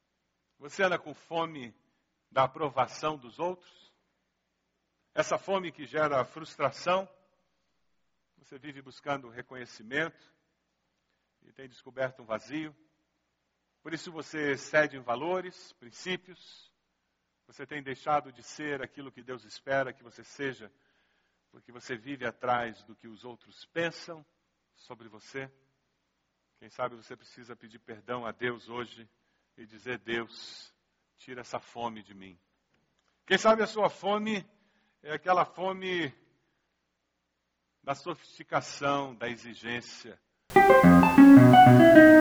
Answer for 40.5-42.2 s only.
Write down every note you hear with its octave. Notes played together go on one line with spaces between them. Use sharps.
G4
C5
F2
A5
C#4
B2
F#5
B2
E4
D#4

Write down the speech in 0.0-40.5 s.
Você anda com fome da aprovação dos outros? Essa fome que gera frustração? Você vive buscando reconhecimento e tem descoberto um vazio? Por isso você cede em valores, princípios? Você tem deixado de ser aquilo que Deus espera que você seja porque você vive atrás do que os outros pensam sobre você. Quem sabe você precisa pedir perdão a Deus hoje e dizer: Deus, tira essa fome de mim. Quem sabe a sua fome É aquela fome da sofisticação, da exigência,